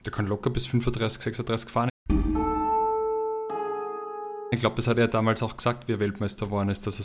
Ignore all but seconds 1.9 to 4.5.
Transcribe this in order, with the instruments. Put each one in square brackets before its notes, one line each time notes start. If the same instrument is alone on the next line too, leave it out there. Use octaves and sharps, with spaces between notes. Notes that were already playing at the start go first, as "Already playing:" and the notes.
[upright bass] D#4
[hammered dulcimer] A4
G#4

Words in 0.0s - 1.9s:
Der kann locker bis 35, 36 fahren.